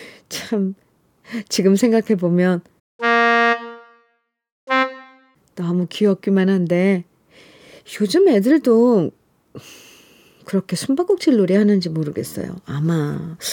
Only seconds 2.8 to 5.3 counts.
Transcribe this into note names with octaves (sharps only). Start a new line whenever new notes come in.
A#3
C4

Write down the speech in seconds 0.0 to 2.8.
참, 지금 생각해보면